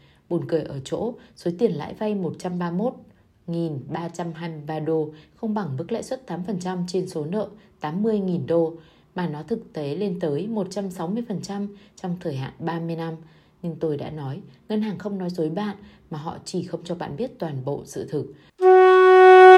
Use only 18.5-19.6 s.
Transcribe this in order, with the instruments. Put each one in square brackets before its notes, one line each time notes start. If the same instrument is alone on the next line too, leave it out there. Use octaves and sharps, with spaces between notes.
[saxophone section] F#4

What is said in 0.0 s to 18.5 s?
Buồn cười ở chỗ, số tiền lãi vay 131 1.323 đô không bằng mức lãi suất 8% trên số nợ 80.000 đô mà nó thực tế lên tới 160% trong thời hạn 30 năm. Nhưng tôi đã nói, ngân hàng không nói dối bạn mà họ chỉ không cho bạn biết toàn bộ sự thực.